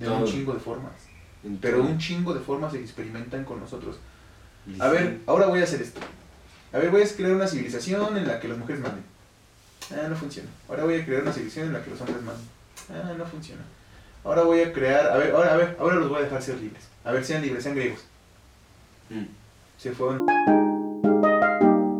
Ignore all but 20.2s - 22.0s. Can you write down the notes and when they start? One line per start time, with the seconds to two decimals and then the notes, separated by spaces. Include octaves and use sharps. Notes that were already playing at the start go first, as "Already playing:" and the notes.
Already playing: D4 F4
20.28 G#5
20.47 G#3 D#4 G4 G5
21.04 G#3 D#4 G4 F5
21.23 D#5
21.42 F5
21.61 G3 A#3 D#4 G4